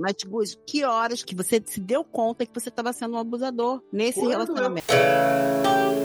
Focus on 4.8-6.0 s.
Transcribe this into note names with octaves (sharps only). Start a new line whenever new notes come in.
C#3 E3 A3
G4